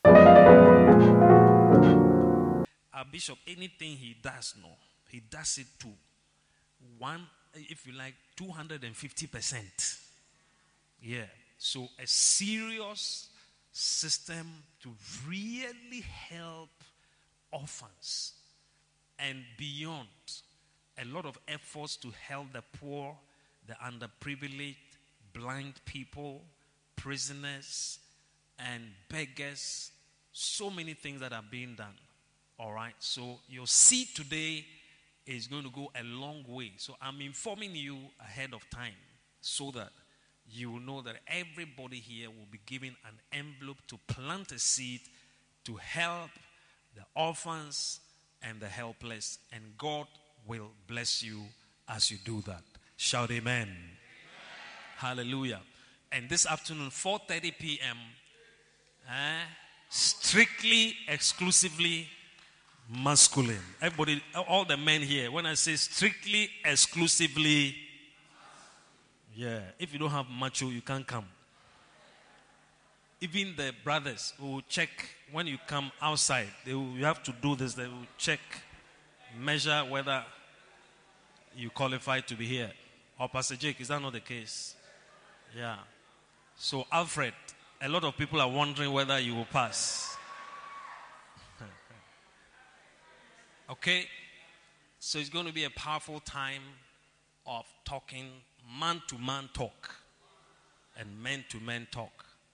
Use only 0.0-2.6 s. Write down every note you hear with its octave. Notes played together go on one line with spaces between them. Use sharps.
F#2 F3 G#3 B3 D5
D#5
F5
D5
F#2 F3 G#3 B3 B4
B4
A#2 F3 G#3
F4
A#2 F3 G#3 F#4
F2 D3 F#3 A#3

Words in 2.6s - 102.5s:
Our bishop, anything he does, no, he does it to one, if you like, 250%. Yeah. So a serious system to really help orphans and beyond. A lot of efforts to help the poor, the underprivileged, blind people, prisoners, and beggars. So many things that are being done. All right. So your seed today is going to go a long way. So I'm informing you ahead of time so that you will know that everybody here will be given an envelope to plant a seed to help the orphans and the helpless. And God will bless you as you do that. Shout amen. amen. Hallelujah. And this afternoon, 4:30 p.m., eh, strictly, exclusively masculine. Everybody, all the men here, when I say strictly, exclusively, yeah, if you don't have macho, you can't come. Even the brothers who check when you come outside, they will, you have to do this. They will check, measure whether you qualify to be here. Or Pastor Jake, is that not the case? Yeah. So, Alfred, a lot of people are wondering whether you will pass. okay? So, it's going to be a powerful time of talking, man to man talk, and men to men talk.